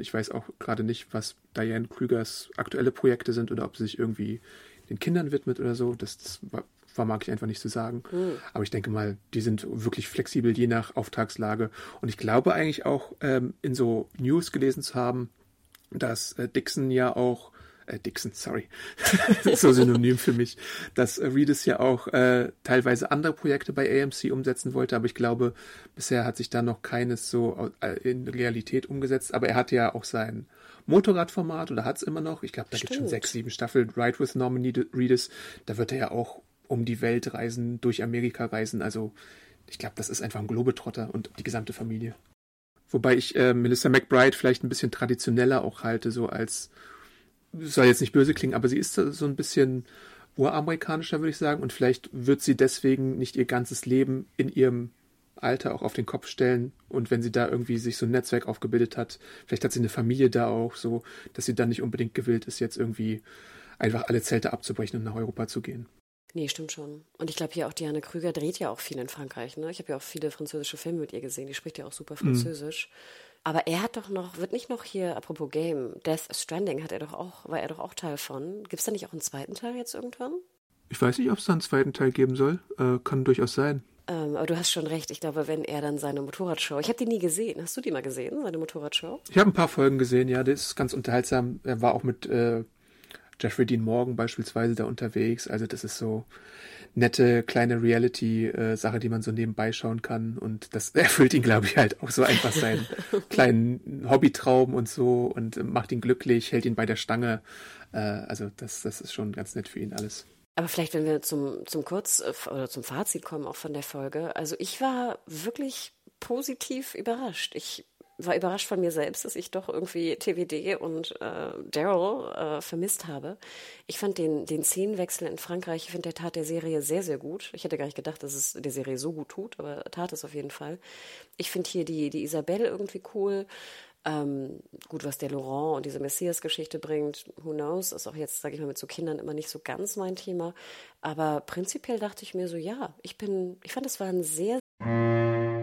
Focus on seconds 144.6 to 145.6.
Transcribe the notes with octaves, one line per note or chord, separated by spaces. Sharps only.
A#2